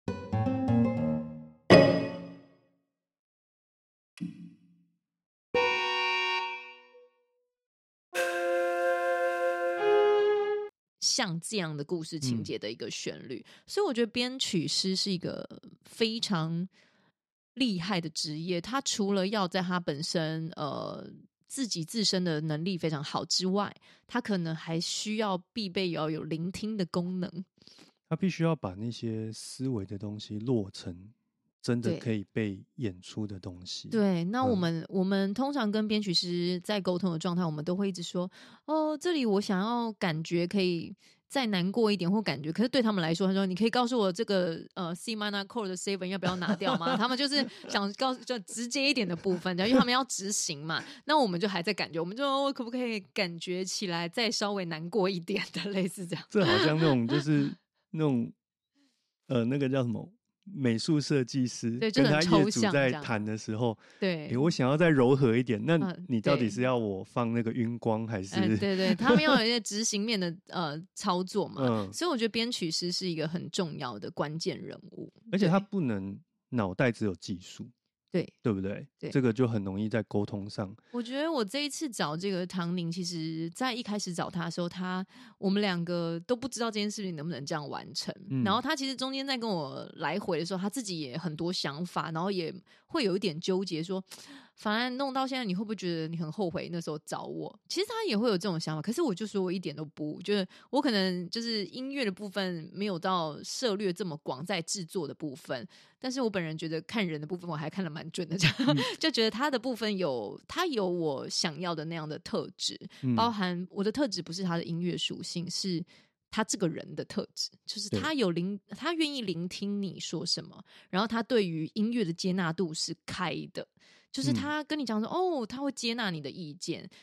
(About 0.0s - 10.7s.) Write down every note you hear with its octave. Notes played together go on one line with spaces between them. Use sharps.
B4
A2
C4
A#2
C5
D#2
A#1 D3 C#4 D#5
F#4 B4 G5 A#5
F4 C5
G#4